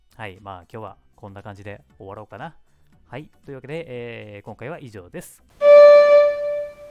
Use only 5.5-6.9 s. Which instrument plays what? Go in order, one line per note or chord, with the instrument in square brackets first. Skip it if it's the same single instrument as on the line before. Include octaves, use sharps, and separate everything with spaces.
[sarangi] D5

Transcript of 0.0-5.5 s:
はい。まあ今日はこんな感じで終わろうかな。はい。というわけで、えー、今回は以上です。